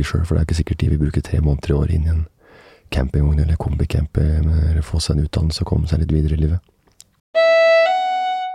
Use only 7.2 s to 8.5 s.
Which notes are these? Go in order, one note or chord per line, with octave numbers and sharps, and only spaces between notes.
E5
F#5